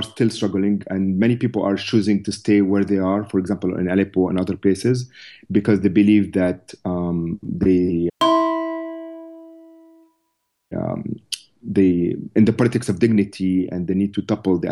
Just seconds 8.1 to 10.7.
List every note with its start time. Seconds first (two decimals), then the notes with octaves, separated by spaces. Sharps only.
8.21 E4 C6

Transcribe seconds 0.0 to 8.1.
still struggling, and many people are choosing to stay where they are, for example, in Aleppo and other places, because they believe that um, they,